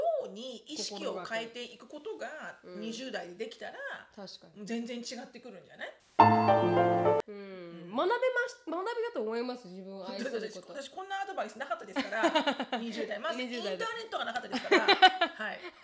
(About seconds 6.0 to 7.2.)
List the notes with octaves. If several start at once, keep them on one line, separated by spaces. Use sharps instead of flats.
A2 F5 A5
D5 G5
F3
C5 F5
A4 D5